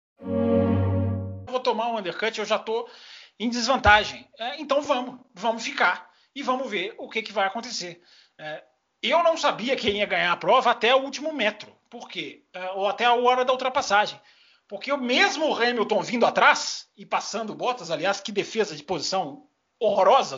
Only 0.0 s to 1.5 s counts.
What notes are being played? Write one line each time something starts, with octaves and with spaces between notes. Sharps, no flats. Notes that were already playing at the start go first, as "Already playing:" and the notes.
G2 A#3 C#4